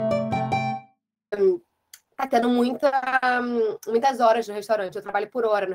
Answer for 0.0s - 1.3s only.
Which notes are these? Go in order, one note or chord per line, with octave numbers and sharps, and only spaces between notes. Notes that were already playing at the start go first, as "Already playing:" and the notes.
Already playing: C3 A3
D5
C3 A3 G5
G5